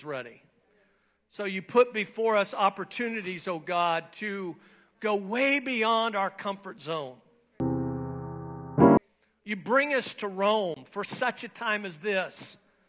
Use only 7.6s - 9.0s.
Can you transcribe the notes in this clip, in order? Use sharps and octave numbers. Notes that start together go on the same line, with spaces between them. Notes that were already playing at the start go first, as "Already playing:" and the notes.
Already playing: E2 C3 E3 C4
D3 G3 A#3 C#4 E4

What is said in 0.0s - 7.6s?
ready. So you put before us opportunities, oh God, to go way beyond our comfort zone.